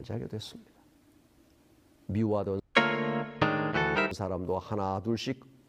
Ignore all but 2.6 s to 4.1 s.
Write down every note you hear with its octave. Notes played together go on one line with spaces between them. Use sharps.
D3 A3 A#3 F4 A#4 C#5
A2 D#3 G#3 D4
D2 E3 F#4 G4 A4
G3 D#4 A#4 C5 E5